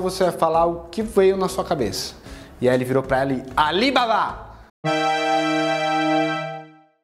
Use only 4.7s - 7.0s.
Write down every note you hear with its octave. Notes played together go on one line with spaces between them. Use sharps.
D#3 E5 G5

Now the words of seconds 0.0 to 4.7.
você vai falar o que veio na sua cabeça. E aí ele virou para ela e Alibaba.